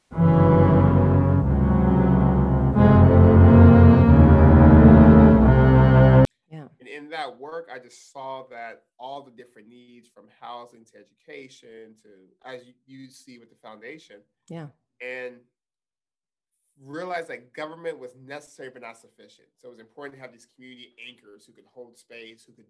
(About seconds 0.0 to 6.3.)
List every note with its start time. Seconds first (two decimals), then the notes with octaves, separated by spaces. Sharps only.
0.15 G1 F#2 C#3 E3
1.46 C#2 C3 F#3
2.75 F#1 F2 C3 G#3
3.08 A3
3.41 A#3
4.06 F1 D#2 C#3
4.71 A3
5.37 C2 C3